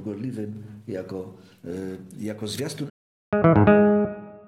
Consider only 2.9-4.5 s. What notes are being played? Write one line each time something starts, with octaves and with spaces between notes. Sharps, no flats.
G#3
E3
G#2
G#3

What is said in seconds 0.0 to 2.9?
gorliwym jako, e, jako zwiastun